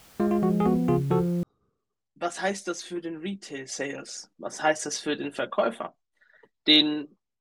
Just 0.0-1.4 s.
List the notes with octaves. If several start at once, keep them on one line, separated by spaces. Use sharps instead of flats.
G#3 F4
F4
F3 F#4
G#4
B3 F#4
C#3 F4 G#4
F3 F#4 A4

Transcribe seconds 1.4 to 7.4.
was heißt das für den Retail Sales? Was heißt das für den Verkäufer? Den,